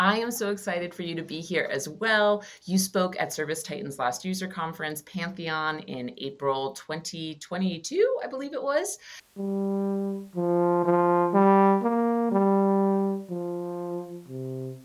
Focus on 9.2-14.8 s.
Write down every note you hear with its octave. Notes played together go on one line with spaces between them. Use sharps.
G3
F3
F3
G3
A#3
G3
F3
C3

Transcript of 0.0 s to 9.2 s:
I am so excited for you to be here as well. You spoke at ServiceTitan's last user conference, Pantheon, in April 2022, I believe it was.